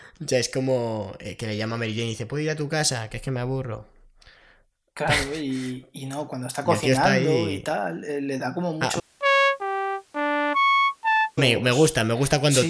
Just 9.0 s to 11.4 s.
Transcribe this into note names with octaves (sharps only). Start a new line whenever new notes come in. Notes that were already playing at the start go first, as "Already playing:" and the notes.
C#5
G4
D4
C#6
A5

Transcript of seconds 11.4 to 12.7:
me, me gusta, me gusta cuando Sí.